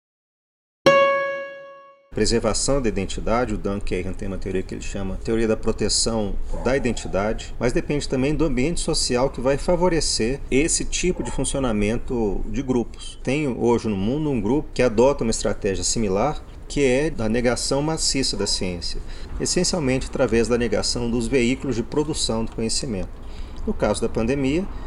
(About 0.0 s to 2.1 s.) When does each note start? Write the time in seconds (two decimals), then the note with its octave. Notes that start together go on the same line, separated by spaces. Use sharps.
0.86 C#5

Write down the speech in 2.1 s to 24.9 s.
preservação da identidade, o Dan Kagan tem uma teoria que ele chama teoria da proteção da identidade, mas depende também do ambiente social que vai favorecer esse tipo de funcionamento de grupos. Tem hoje no mundo um grupo que adota uma estratégia similar, que é da negação maciça da ciência, essencialmente através da negação dos veículos de produção do conhecimento. No caso da pandemia,